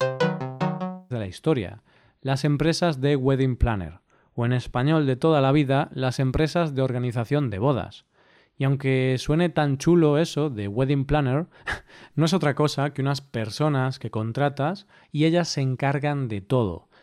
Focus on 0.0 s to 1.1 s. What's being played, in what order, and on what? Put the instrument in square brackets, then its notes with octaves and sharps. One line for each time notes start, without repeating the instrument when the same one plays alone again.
[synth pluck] C3 C5
D#3 F#3 B4
C3
D#3 F#3
F#3